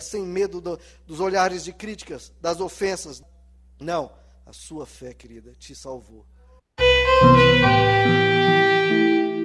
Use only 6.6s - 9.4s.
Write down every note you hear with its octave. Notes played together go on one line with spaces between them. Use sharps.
C2 B4
C5
C3 E3 B3
B4
A2 G4
E3 B3
E3
A3 E4